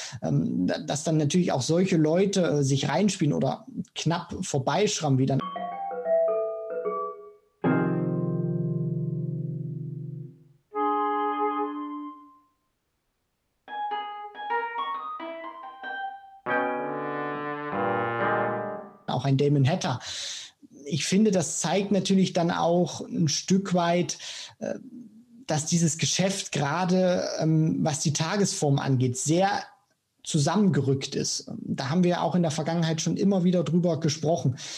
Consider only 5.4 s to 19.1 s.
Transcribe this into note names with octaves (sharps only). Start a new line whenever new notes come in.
C#6
F5
G5
B4
E5
A4
B4
G#4
C3 D#3 F3 C4 G#4
D4 G#4 C6
G#5
G#4
G#5
A#4
C#6
D#6
E4
C6
G5
G5
B2 C#4 G5
D3
G2 A#2
D3 G3 G#3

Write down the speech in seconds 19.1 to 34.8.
auch ein Damon Hatter. Ich finde, das zeigt natürlich dann auch ein Stück weit, äh, dass dieses Geschäft gerade, ähm, was die Tagesform angeht, sehr zusammengerückt ist. Da haben wir auch in der Vergangenheit schon immer wieder drüber gesprochen,